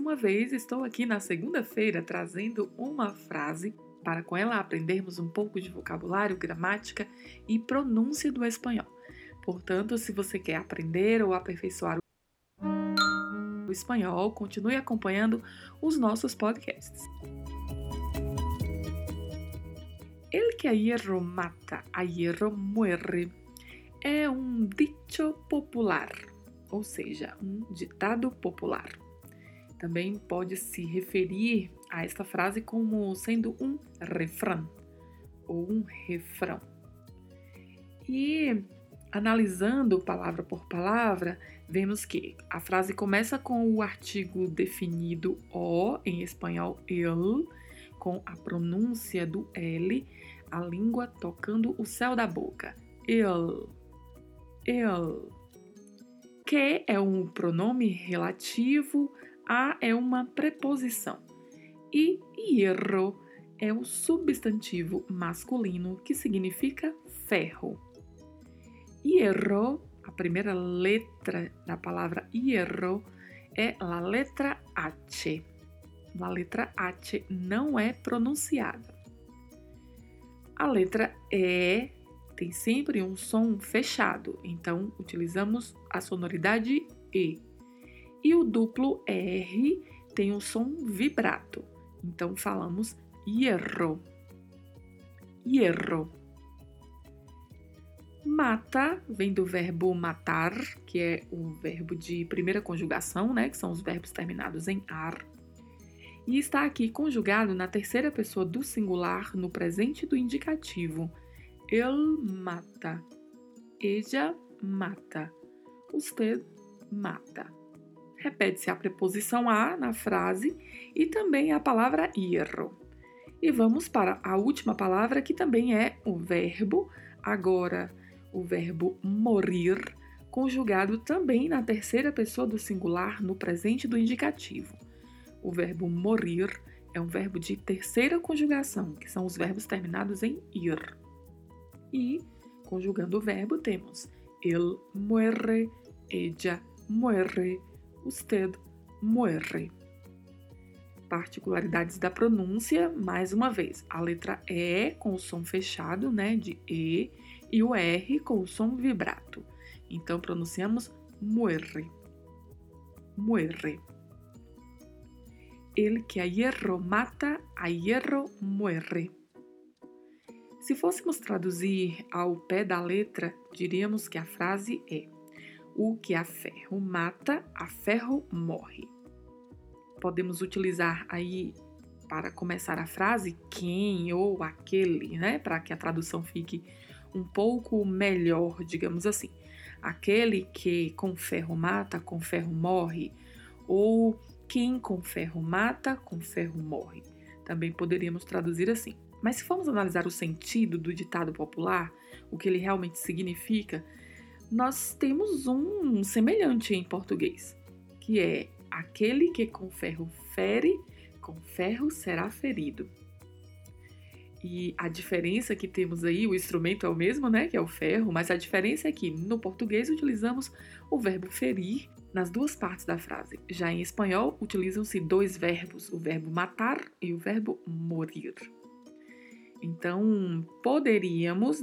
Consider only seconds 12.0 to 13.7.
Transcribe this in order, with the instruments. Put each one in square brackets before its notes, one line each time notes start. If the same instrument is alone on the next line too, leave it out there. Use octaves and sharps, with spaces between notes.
[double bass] G3 D#4
[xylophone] D#6 F6
[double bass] G#3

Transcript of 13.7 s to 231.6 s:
o espanhol, continue acompanhando os nossos podcasts. El que a hierro mata, a hierro muere é um dicho popular, ou seja, um ditado popular. Também pode se referir a esta frase como sendo um refrão ou um refrão. E analisando palavra por palavra, vemos que a frase começa com o artigo definido o em espanhol el, com a pronúncia do L, a língua tocando o céu da boca. El, el. Que é um pronome relativo a é uma preposição e hierro é o substantivo masculino que significa ferro. Hierro, a primeira letra da palavra hierro é a letra H. A letra H não é pronunciada. A letra E tem sempre um som fechado, então utilizamos a sonoridade E. E o duplo R tem um som vibrato. Então falamos hierro. Hierro. Mata vem do verbo matar, que é o verbo de primeira conjugação, né, que são os verbos terminados em ar. E está aqui conjugado na terceira pessoa do singular no presente do indicativo. Ele mata. Ella mata. Usted mata repete-se a preposição a na frase e também a palavra hierro. E vamos para a última palavra, que também é o verbo, agora o verbo morir, conjugado também na terceira pessoa do singular no presente do indicativo. O verbo morir é um verbo de terceira conjugação, que são os verbos terminados em ir. E, conjugando o verbo, temos ele muere, ella muere, usted muere. Particularidades da pronúncia, mais uma vez, a letra E com o som fechado, né, de E, e o R com o som vibrato. Então pronunciamos muere. Muere. El que a hierro mata, a hierro muere. Se fôssemos traduzir ao pé da letra, diríamos que a frase é: o que a ferro mata, a ferro morre. Podemos utilizar aí para começar a frase quem ou aquele, né, para que a tradução fique um pouco melhor, digamos assim. Aquele que com ferro mata, com ferro morre, ou quem com ferro mata, com ferro morre. Também poderíamos traduzir assim. Mas se formos analisar o sentido do ditado popular, o que ele realmente significa, nós temos um semelhante em português, que é aquele que com ferro fere, com ferro será ferido. E a diferença que temos aí, o instrumento é o mesmo, né, que é o ferro, mas a diferença é que no português utilizamos o verbo ferir nas duas partes da frase. Já em espanhol utilizam-se dois verbos, o verbo matar e o verbo morir. Então, poderíamos,